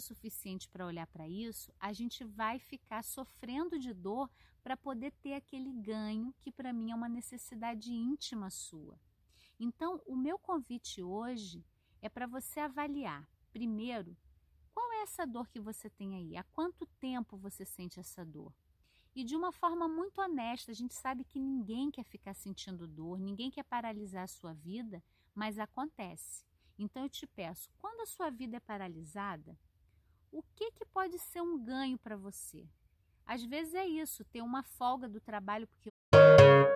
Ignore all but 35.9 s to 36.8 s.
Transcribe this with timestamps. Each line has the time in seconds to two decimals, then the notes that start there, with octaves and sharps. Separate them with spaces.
36.13 D#3 C#5
36.38 C#3